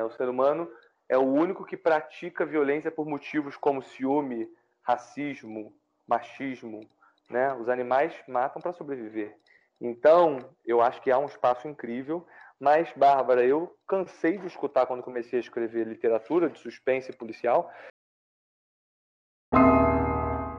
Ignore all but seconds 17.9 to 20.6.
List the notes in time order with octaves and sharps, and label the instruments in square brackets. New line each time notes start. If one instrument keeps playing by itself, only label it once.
[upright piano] D#1 G#1 E5 C6 D#6 C7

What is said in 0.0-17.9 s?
O ser humano é o único que pratica violência por motivos como ciúme, racismo, machismo. Né? Os animais matam para sobreviver. Então, eu acho que há um espaço incrível, mas, Bárbara, eu cansei de escutar quando comecei a escrever literatura de suspense policial